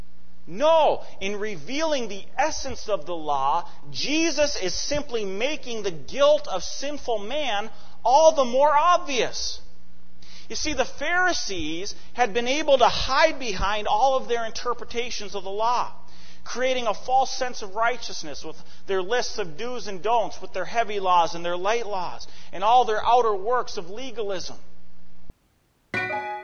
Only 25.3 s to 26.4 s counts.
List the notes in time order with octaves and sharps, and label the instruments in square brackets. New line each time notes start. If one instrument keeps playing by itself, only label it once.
[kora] F#4 [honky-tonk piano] B6 D7
[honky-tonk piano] D#5 G#5